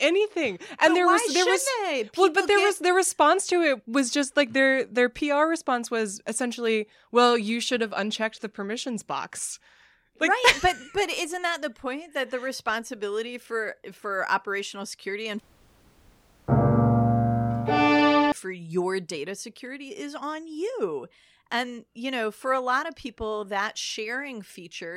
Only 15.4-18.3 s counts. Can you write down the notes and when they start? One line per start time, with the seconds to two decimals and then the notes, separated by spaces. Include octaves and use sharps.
16.48 C#2 A#2 A#3
17.68 D4 A4 F#5